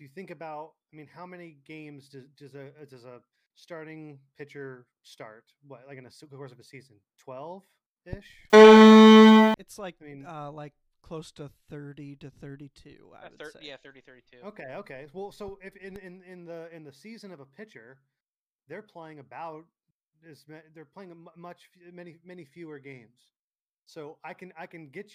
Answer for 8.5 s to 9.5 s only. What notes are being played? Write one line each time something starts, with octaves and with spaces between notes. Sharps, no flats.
A3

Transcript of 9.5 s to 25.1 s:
It's like I mean, uh, like close to 30 to 32 I uh, would thir- say. yeah 30 32 okay okay. Well so if in, in in the in the season of a pitcher they're playing about as they're playing much many many fewer games. So i can i can get